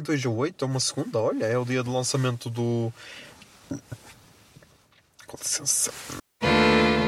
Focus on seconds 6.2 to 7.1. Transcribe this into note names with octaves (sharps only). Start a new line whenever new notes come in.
D#2 D3 A3 F4 B4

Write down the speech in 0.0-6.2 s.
2 a 8, é uma segunda, olha, é o dia de lançamento do. Com licença.